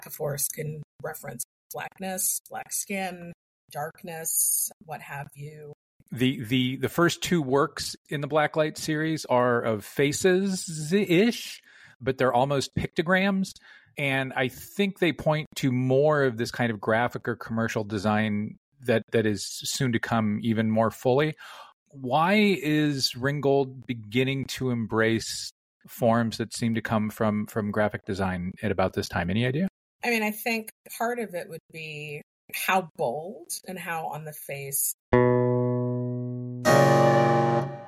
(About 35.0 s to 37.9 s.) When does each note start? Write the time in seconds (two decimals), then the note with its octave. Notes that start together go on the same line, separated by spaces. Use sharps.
35.13 B2
36.65 A#2 C#3 F#3 D#4 D5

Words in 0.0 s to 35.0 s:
of course, can reference blackness, black skin, darkness, what have you. The the the first two works in the Blacklight series are of faces ish, but they're almost pictograms, and I think they point to more of this kind of graphic or commercial design that that is soon to come even more fully. Why is Ringgold beginning to embrace forms that seem to come from from graphic design at about this time? Any idea? I mean, I think part of it would be how bold and how on the face